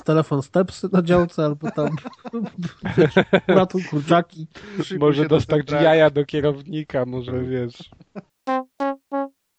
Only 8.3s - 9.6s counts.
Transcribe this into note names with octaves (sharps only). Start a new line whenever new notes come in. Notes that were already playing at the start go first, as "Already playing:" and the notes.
C4
C#4
C#4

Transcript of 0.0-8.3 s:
telefon stepsy na działce, albo tam ratuj kurczaki. Może dostać jaja do kierownika, może wiesz,